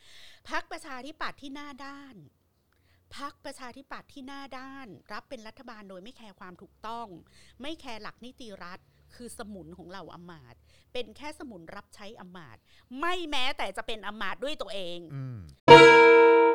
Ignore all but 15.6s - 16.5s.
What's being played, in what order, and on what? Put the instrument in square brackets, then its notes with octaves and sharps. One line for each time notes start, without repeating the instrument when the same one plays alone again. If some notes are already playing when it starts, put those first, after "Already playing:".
[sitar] E4 A#4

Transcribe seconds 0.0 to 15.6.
พรรคประชาธิปัตย์ที่หน้าด้านพรรคประชาธิปัตย์ที่หน้าด้าน รับเป็นรัฐบาลโดยไม่แคร์ความถูกต้องไม่แคร์หลักนิติรัฐคือสมุนของเหล่าอำมาตย์เป็นแค่สมุนรับใช้อำมาตย์ไม่แม้แต่จะเป็นอำมาตย์ด้วยตัวเองอืม